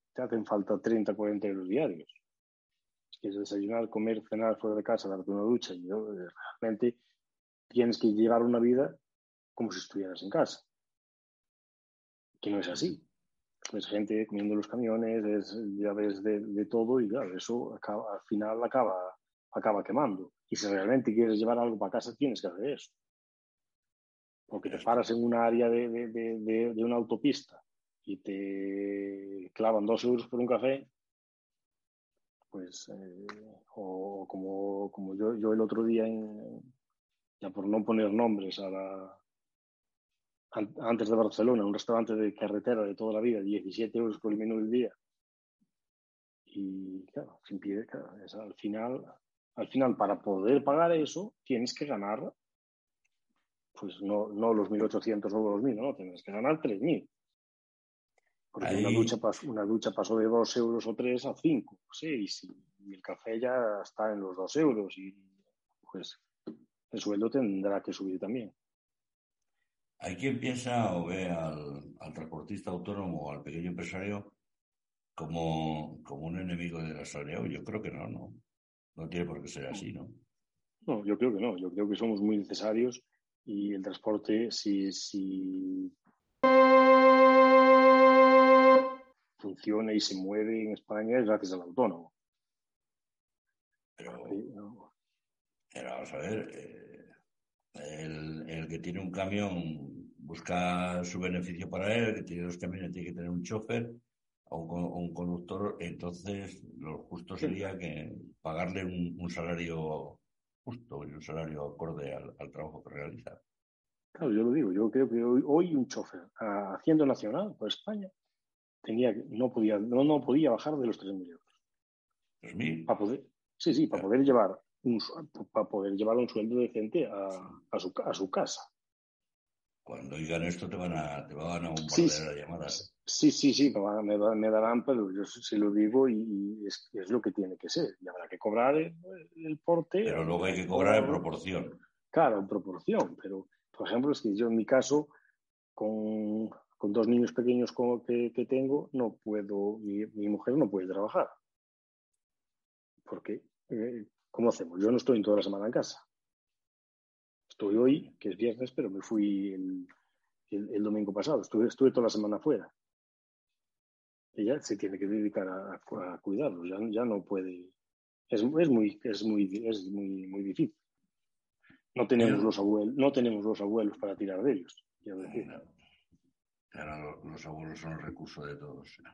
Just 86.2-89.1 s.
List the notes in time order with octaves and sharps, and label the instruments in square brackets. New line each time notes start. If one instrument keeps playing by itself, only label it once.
[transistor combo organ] C4 C5